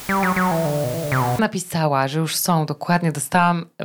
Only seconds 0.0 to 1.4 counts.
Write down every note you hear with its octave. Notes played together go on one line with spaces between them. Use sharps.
G3
F#3
F#3
E3
D3
B2
E3
D3
C3
B2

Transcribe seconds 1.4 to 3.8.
napisała, że już są, dokładnie. Dostałam